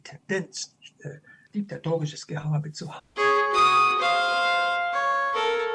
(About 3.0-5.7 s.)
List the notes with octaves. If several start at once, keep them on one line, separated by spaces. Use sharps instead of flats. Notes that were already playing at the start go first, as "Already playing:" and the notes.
G#4 C#5
F#4 D#6
C5 F5
C#5
A4 A#4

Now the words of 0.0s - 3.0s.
Tendenz, nicht, äh, diktatorisches Gehabe zu